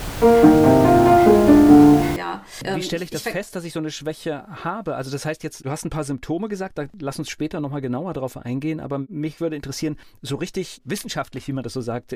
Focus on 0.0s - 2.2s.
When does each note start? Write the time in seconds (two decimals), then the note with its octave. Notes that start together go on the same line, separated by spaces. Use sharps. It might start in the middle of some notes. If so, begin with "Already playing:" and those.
0.22 A#3
0.43 D#3
0.63 C3
0.84 F4
1.06 F4
1.26 G#3
1.48 D4
1.69 D3
1.89 F4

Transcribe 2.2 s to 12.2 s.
ja. Wie ähm, stelle ich das ich fest, dass ich so eine Schwäche habe? Also das heißt jetzt, du hast ein paar Symptome gesagt, da lass uns später nochmal genauer drauf eingehen, aber mich würde interessieren, so richtig wissenschaftlich, wie man das so sagt,